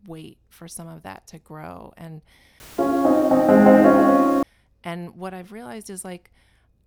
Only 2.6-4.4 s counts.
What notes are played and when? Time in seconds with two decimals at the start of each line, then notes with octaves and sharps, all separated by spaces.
2.78 C#4 F4
3.05 C4 D#4
3.31 C4 D#4
3.49 G#3 C4
3.66 C4 D#4
3.84 C#4 F4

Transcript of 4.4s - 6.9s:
and what I've realized is like